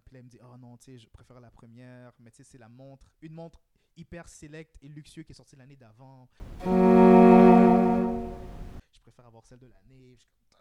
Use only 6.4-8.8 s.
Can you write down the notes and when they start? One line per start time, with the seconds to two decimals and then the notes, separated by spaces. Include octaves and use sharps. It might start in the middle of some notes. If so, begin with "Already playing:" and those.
6.65 F#3 A#3